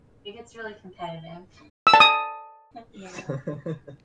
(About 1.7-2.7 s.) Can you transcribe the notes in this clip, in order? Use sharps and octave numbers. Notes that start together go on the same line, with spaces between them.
E6
A5
D#6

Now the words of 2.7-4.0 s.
Yeah.